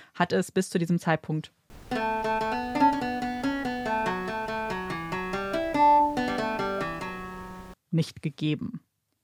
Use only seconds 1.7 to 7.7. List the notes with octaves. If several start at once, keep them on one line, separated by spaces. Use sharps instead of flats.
B3
A3
A3
A3
B3
D4
C#4
C#4
B3
B3
C#4
B3
A3
F#3
A3
A3
F#3
E3
F#3
G3
E4
D4
B3
G3
A3
G3
E3
F#3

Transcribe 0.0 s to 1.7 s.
hat es bis zu diesem Zeitpunkt